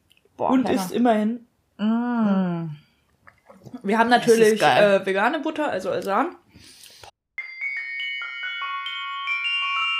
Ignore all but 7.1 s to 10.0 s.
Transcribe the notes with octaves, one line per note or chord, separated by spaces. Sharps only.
C7
C#7
A#6
F#7
F6
F#6
C#6
G7
D7
F7
C#6
E6